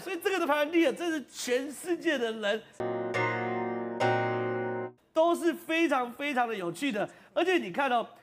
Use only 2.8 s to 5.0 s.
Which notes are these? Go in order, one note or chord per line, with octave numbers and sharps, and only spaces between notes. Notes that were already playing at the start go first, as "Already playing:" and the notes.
Already playing: A#2 F#3 C4 D#4
A#2 F#3 C4 D#4
A#2 F#3 C4 D#4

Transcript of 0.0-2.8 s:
所以这个的帕兰蒂尔，真是全世界的人